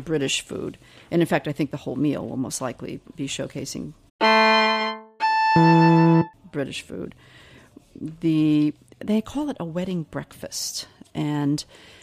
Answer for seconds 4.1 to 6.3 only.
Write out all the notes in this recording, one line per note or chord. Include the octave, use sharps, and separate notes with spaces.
A3 C6
A5
E3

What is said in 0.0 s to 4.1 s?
British food, and in fact, I think the whole meal will most likely be showcasing